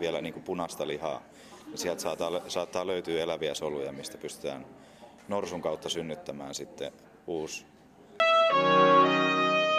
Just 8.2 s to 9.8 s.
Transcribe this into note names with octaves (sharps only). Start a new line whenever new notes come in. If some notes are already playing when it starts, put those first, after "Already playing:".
Already playing: E5
D#3 F#3 C#4 C#5
D#5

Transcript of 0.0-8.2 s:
vielä niin kuin punaista lihaa. Ja sieltä saattaa, saattaa löytyä eläviä soluja, mistä pystytään norsun kautta synnyttämään sitten uusi